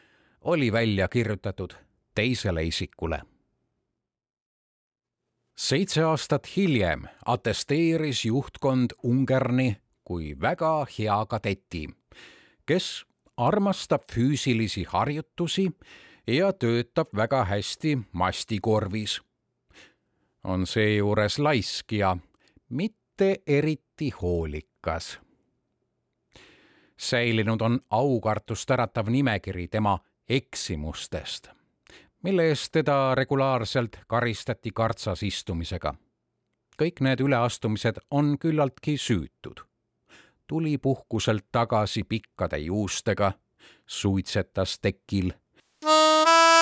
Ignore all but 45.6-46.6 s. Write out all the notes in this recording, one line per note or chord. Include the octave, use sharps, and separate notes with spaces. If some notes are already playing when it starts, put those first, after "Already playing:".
D#4
E4